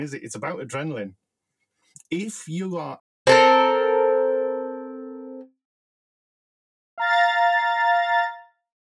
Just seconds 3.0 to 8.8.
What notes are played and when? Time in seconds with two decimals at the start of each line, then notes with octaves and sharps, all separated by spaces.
3.27 C4 A4 A#4
6.98 F5 A#5 A6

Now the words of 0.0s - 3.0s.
is it? It's about adrenaline. If you are